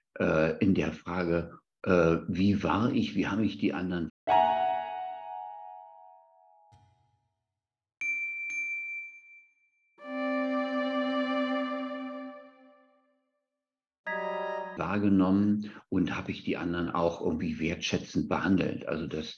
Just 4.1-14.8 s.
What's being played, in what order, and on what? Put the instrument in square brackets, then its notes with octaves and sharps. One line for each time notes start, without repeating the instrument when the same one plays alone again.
[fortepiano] E5 F#5 G#5 A#5
[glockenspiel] D7
D7
[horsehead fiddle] C4 D5
[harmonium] F#3 G3 [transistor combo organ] D#5 A#5 [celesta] G#6 B6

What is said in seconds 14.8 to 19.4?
wahrgenommen und habe ich die anderen auch irgendwie wertschätzend behandelt. Also das,